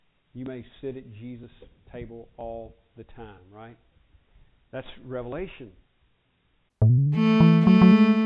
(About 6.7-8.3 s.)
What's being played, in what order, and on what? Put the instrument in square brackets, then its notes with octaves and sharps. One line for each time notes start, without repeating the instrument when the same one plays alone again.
[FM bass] A2
B2
C#3
D3
[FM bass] E3 [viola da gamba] A3
[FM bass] E3
[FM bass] F#3 [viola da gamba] A3
[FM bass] F#3
G#3